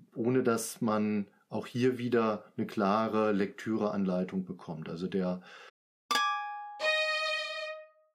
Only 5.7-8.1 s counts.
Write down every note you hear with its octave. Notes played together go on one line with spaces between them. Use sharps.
G#5 D6
D#5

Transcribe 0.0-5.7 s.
ohne dass man auch hier wieder eine klare Lektüreanleitung bekommt. Also der